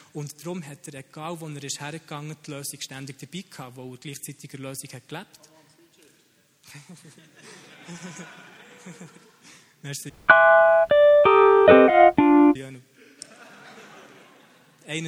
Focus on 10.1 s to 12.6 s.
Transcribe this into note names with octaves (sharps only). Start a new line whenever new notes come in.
E5 G#5 C6 D6 F#6
D5
G4 A4 A#5 D#6
C4 G4 A4 B4 D#5
F4 D#5 F5 F#5
D4 F4